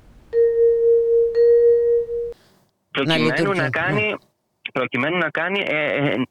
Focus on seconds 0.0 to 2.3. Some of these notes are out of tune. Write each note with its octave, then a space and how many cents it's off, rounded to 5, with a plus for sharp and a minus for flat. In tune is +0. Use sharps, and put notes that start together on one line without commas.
A#4 -10
A#4 +20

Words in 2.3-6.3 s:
προκειμένου λειτουργεί, να, ναι. κάνει, προκειμένου να κάνει ε, ε,